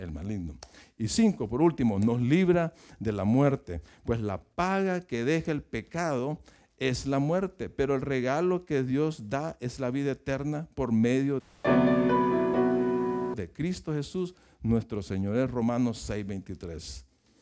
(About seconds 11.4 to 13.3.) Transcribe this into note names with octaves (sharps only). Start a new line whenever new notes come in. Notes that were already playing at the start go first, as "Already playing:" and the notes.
D2 C3 F#3 B3 D5
D5
B4
E4
C3 F#3 B3 F#4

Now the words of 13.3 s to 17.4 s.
de Cristo Jesús, nuestro Señor, es Romanos 6:23.